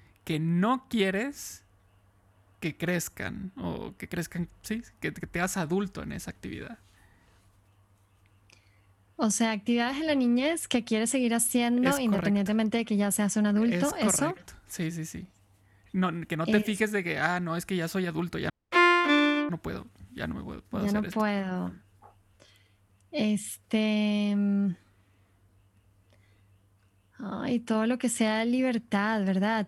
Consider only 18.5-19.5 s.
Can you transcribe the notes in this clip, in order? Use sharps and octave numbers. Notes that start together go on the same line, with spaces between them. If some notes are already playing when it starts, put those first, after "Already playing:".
F4
D4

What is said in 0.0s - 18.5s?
que no quieres que crezcan o que crezcan, sí, que, te hagas adulto en esa actividad. O sea, actividades en la niñez que quieres seguir haciendo independientemente de que ya seas un adulto, es correcto. Sí, sí, sí. No, que no te fijes de que, ah, no, es que ya soy adulto, ya